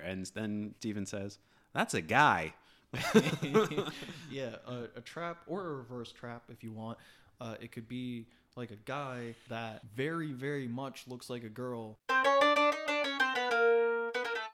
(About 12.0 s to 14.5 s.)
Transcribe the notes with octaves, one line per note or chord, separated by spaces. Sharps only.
C4 C5
C#4 C#5
D4 D5
D4 D5
D#4 D#5
D4 D5
C#4 C#5
C4 C5
B3 B4
A#3 A#4
B3 B4
A#3 A#4
A3 A4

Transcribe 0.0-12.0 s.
And then Steven says, that's a guy. yeah, a, a trap or a reverse trap if you want. Uh, it could be like a guy that very, very much looks like a girl,